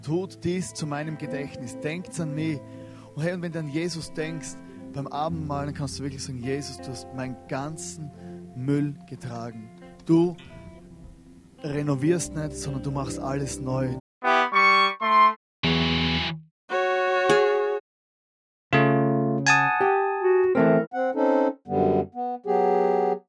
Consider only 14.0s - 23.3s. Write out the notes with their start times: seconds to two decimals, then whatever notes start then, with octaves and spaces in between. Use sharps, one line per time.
14.24 B3 E4 G4
14.53 G3 C#6
15.01 A3 C6
15.64 E2 E3 F#3
16.70 F#4 C#5
17.30 G#4
18.73 C#3 A3 F4
19.47 F#5 G#5 A5 D#6
19.81 G4
20.21 F#4
20.55 E3 A3 C4 A#4
20.93 C4 F#5
21.15 C4 C#4 D#4 A4
21.68 F#2 D3 G3 B3
22.15 B3
22.46 F#3 B3 G4 G#4